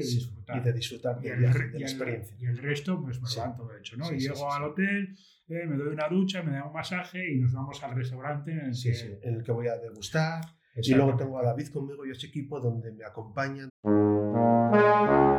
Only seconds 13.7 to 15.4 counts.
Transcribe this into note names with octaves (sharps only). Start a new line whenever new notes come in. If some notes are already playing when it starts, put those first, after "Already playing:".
G#2
A#2
G#3
C#2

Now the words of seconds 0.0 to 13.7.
disfrutar. Y de disfrutar de, la experiencia. Y el resto, pues me lo dan todo hecho. ¿no? y llego al hotel, eh, me doy una ducha, me da un masaje y nos vamos al restaurante en el, que, en el que voy a degustar. Y luego tengo a David conmigo y a su equipo donde me acompañan,